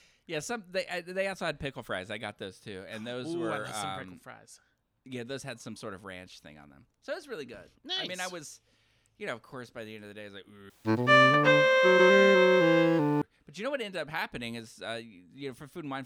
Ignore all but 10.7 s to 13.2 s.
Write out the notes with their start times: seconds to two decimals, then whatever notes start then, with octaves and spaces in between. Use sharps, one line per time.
10.87 A2
10.97 B2
11.07 C3 D5
11.32 D3
11.45 C5
11.84 F#3
11.99 F#3
12.10 G3
12.35 F#3
12.61 E3
12.99 D3